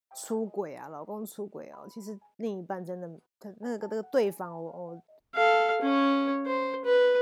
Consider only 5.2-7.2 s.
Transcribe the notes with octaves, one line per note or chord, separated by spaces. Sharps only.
A4 F5
C#4 C#5
C5
B4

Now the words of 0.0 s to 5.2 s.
出轨啊，老公出轨哦，其实另一半真的他那个那个对方，我我